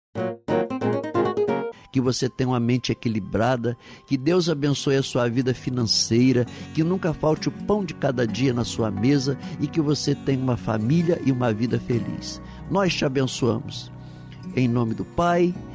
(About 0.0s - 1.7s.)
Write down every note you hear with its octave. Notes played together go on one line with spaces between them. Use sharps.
A#2 F#3 A#3
F2 D#3 F#3 A#3 D#4
C4
A#2 G#3 C4
C#4
D#4
C3 D#3 G#3 F4
F#4
G#4
C#3 F#3 A#3 A#4